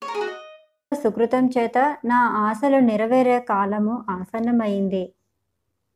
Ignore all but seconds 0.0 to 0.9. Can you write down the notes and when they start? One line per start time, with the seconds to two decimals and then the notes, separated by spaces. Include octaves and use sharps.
0.02 C#5
0.08 A#4
0.15 G#4
0.21 F#4
0.27 D#5